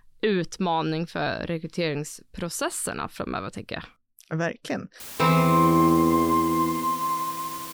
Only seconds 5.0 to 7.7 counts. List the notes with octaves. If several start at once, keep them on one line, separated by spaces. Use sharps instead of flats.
E2 E3 C4 C6